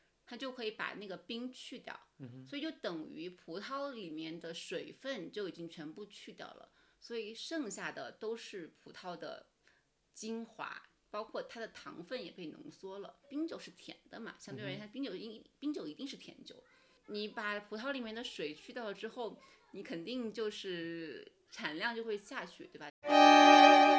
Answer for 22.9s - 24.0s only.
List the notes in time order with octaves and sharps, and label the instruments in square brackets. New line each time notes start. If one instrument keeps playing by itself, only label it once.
[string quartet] D4 F#4 D5 D#5 G5 G#5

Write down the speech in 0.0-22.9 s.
它就可以把那个冰去掉，所以就等于葡萄里面的水分就已经全部去掉了，所以剩下的都是葡萄的精华，包括它的糖分也被浓缩了。冰酒是甜的嘛，相对而言，它冰酒一冰酒一定是甜酒。你把葡萄里面的水去掉了之后，你肯定就是产量就会下去，对吧？